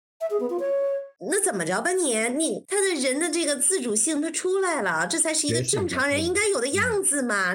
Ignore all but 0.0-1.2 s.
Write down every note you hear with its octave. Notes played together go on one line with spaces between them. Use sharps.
E5
G#4
B3
F4
C#5